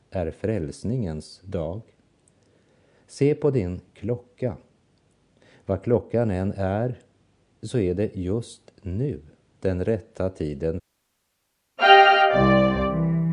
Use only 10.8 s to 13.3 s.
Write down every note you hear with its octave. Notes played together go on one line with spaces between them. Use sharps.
G4 D#5 F5 G5 F6
C2 C4 D5
E3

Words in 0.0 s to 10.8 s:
är frälsningens dag. Se på din klocka. Vad klockan än är så är det just nu den rätta tiden